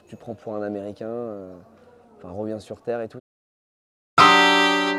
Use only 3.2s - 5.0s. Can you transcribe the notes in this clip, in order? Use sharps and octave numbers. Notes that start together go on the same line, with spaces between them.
F#3 D4 G4 C6 D#6 E6